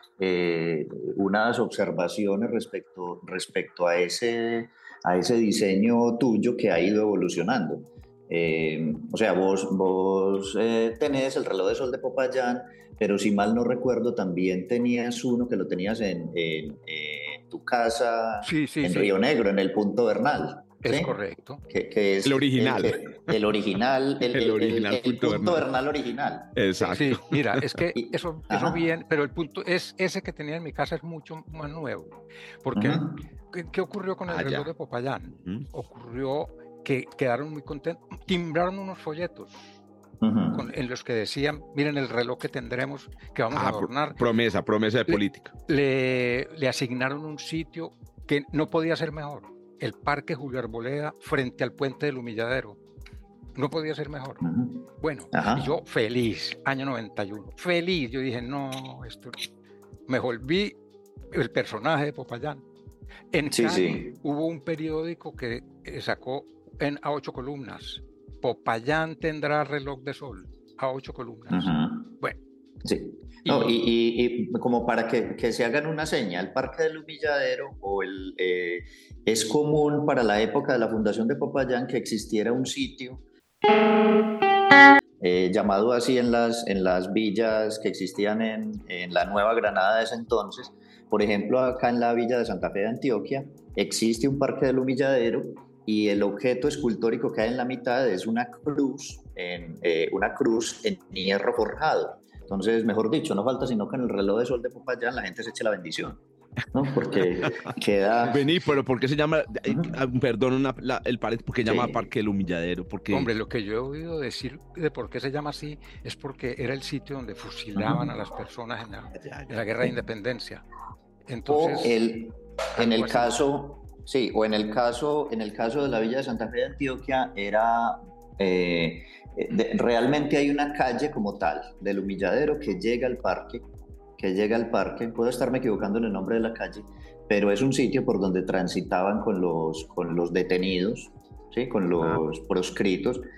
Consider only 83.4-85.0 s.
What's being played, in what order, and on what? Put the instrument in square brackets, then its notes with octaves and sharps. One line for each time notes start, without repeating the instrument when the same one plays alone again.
[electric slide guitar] A3 G#4
G4
[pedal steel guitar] C#4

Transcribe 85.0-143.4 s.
eh, llamado así en las, en las villas que existían en, en la Nueva Granada de ese entonces. Por ejemplo, acá en la villa de Santa Fe de Antioquia existe un Parque del Humilladero y el objeto escultórico que hay en la mitad es una cruz, en, eh, una cruz en hierro forjado. Entonces, mejor dicho, no falta sino que en el reloj de sol de Popayán la gente se eche la bendición, ¿no? Porque queda... Vení, pero ¿por qué se llama, eh, ah, perdón, una- la- el pared, ¿por qué se llama Sí. Parque del Humilladero? Porque hombre, lo que yo he oído decir de por qué se llama así es porque era el sitio donde fusilaban a las personas en la, en la guerra de independencia. O Entonces, el, en el así. caso, sí, o en el caso, en el caso de la villa de Santa Fe de Antioquia era eh, de- realmente hay una calle como tal del humilladero que llega al parque, que llega al parque. Puedo estarme equivocando en el nombre de la calle, pero es un sitio por donde transitaban con los con los detenidos, sí, con los proscritos